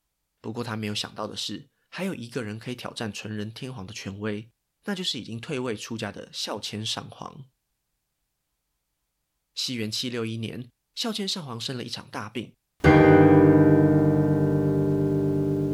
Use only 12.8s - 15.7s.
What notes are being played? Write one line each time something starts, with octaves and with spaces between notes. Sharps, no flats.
G1 D#2 B4 G5 C7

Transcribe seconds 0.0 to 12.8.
不过他没有想到的是，还有一个人可以挑战纯仁天皇的权威，那就是已经退位出家的孝谦上皇。西元七六一年。孝谦上皇生了一场大病，